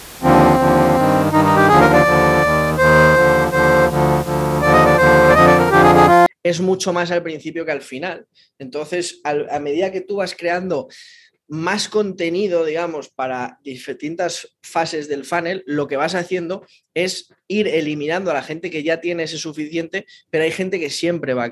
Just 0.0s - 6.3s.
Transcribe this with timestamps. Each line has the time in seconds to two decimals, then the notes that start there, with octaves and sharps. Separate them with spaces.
0.23 D#2 D3 F3 C4
0.59 D#2 D3 F3
0.96 G2 D#3
1.32 G2 D#3 D#4
1.45 D#4
1.56 G4
1.68 D#2 D3 F3 G#4
1.81 A#4
1.93 D5
2.05 D#2 D3 F3
2.42 D#2 D#3
2.78 D#2 D#3 C5
3.15 D#2 D3 F3
3.51 D#2 D3 F3 C5
3.88 D2 D3 F3
4.25 D2 D3 F3
4.61 D#2 D3 F3 D5
4.73 D#5
4.86 D5
4.98 D#2 D3 F3 C5
5.29 D5
5.34 F2 D3 F3 D#5
5.47 D5
5.58 A#4
5.71 F2 D3 F3 G4
5.83 G#4
5.95 G#4
6.08 F3 F4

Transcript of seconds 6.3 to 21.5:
es mucho más al principio que al final. Entonces, a medida que tú vas creando más contenido, digamos, para distintas fases del funnel, lo que vas haciendo es ir eliminando a la gente que ya tiene ese suficiente, pero hay gente que siempre va a